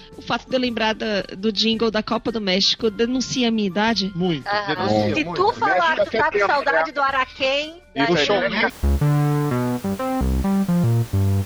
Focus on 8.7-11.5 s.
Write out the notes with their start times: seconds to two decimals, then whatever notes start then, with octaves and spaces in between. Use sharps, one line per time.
8.83 C#2
9.01 D3
9.51 B2
9.84 G2
9.99 C4
10.21 C2
10.44 G3
10.68 F3
10.84 A#2
11.13 G2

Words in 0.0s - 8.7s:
o fato de eu lembrar da- do jingle da Copa do México denuncia a minha idade? Muito. Aham. Denuncia Se muito. tu falar que tu tá com saudade do Araquém, Isso daí- aí, show é a